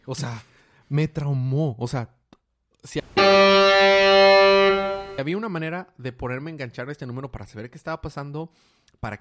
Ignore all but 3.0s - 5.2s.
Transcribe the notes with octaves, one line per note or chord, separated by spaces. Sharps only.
G4 D5